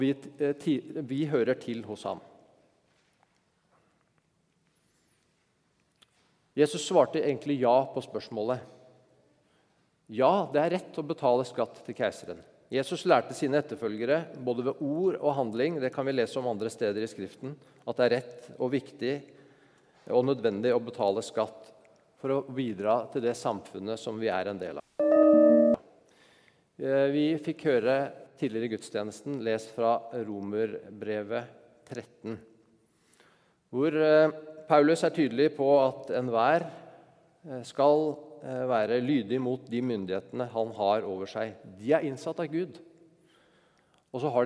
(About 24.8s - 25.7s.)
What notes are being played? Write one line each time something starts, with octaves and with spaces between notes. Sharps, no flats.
D#4 D5
D#4 D#5
D5
A#3
A#3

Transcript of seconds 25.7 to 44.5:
av. Eh, vi fikk høre tidligere i gudstjenesten lest fra Romerbrevet 13, hvor eh, Paulus er tydelig på at enhver eh, skal være lydig mot de myndighetene han har over seg. De er innsatt av Gud. Og så har